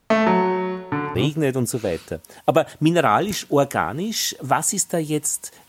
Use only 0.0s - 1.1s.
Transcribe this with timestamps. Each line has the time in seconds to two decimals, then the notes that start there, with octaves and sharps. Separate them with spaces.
0.10 A3
0.26 F#3
0.92 D3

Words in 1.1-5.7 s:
regnet und so weiter. Aber mineralisch, organisch, was ist da jetzt